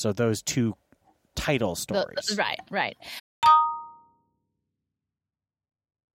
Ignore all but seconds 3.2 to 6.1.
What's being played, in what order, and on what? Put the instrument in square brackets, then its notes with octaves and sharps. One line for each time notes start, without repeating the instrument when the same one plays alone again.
[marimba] A#5 D#6